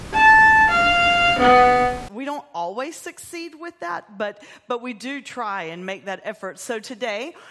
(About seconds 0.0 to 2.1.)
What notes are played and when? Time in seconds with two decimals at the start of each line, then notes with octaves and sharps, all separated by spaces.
0.14 A5
0.69 F5
1.39 B3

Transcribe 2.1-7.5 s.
We don't always succeed with that, but, but we do try and make that effort. So today